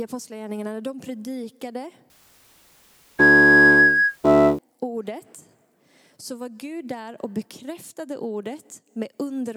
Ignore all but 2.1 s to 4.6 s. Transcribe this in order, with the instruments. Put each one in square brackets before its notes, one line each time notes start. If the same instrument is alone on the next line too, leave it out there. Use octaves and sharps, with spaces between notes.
[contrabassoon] D2 [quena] G#6
[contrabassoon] D2 [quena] E5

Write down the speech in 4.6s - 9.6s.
ordet, så var Gud där och bekräftade ordet med under